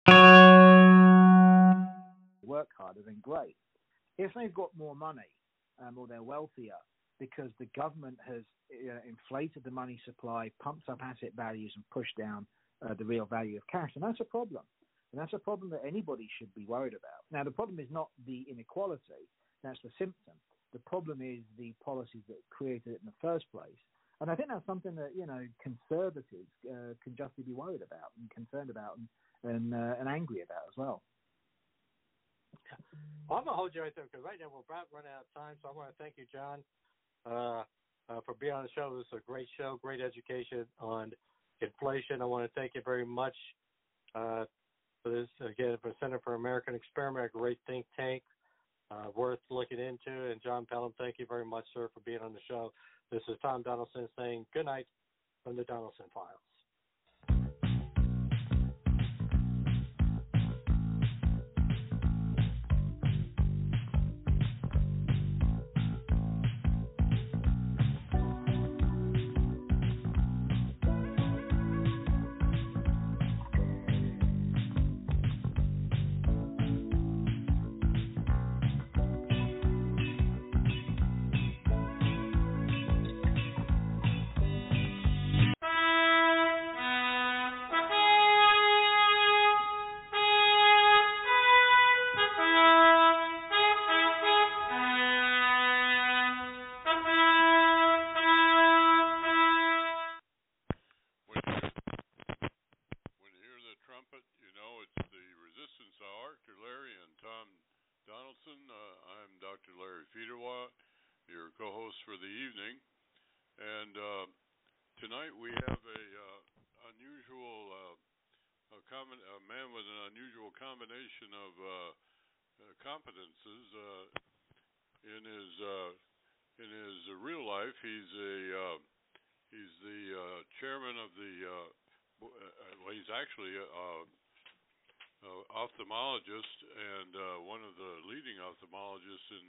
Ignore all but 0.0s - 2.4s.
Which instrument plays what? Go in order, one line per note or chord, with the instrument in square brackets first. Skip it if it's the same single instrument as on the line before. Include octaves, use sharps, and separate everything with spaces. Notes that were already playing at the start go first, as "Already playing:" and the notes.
[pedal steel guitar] F#3 C#5